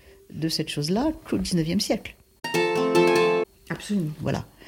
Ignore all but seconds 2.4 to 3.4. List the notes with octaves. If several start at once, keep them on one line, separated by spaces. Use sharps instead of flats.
A#5
F3 A4 A5
A3 C4
F3 A4 A5
G#5
A3 C4 A4 A5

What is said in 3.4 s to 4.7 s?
Absolument. Voilà.